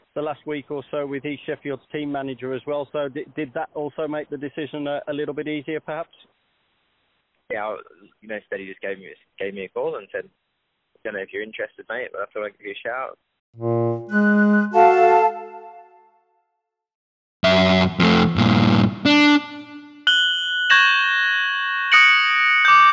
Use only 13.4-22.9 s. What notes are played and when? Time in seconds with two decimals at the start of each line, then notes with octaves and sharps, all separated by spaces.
13.56 A#2
14.09 G#3 F#6
14.74 F#4 A4 F5 A5
17.44 F#2 E5
17.99 F2 A3
18.36 G2 A#2
19.06 D4
20.07 F#6 F#7 G7
20.70 C#6 G6 G#6 A#6 E7 F#7
21.92 D#6 F#6 A#6 C#7 D7 F#7
22.65 D6 G6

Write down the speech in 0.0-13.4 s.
the last week or so with. He's Sheffield's team manager as well. So, did, did that also make the decision a, a little bit easier, perhaps? Yeah, you know, Steady just gave me gave me a call and said, "I don't know if you're interested, mate, but I thought I'd give you a shout.